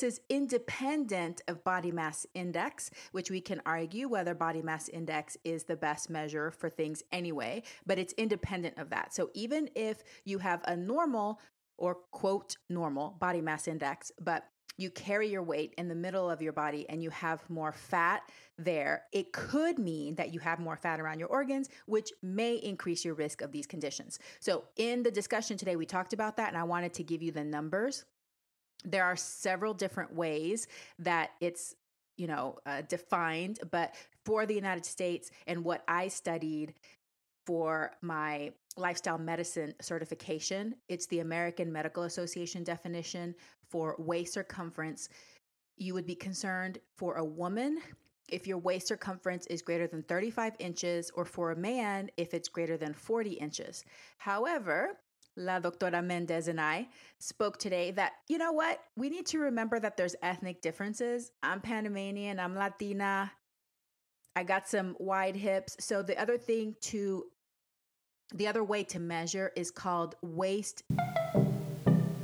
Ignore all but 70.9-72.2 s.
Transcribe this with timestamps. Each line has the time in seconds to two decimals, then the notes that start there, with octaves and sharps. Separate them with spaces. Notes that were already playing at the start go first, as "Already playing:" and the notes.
Already playing: C3 D#3 G3
70.99 F5
71.16 E5
71.35 C3 D#3 G3
71.86 C3 E3 G3 D5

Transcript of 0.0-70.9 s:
is independent of body mass index, which we can argue whether body mass index is the best measure for things anyway, but it's independent of that. So even if you have a normal or quote normal body mass index, but you carry your weight in the middle of your body and you have more fat there, it could mean that you have more fat around your organs, which may increase your risk of these conditions. So, in the discussion today, we talked about that, and I wanted to give you the numbers. There are several different ways that it's you know uh, defined but for the united states and what i studied for my lifestyle medicine certification. It's the American Medical Association definition for waist circumference. You would be concerned for a woman if your waist circumference is greater than 35 inches, or for a man if it's greater than 40 inches. However, La Doctora Mendez and I spoke today that, you know what? We need to remember that there's ethnic differences. I'm Panamanian, I'm Latina, I got some wide hips. So the other thing to the other way to measure is called waist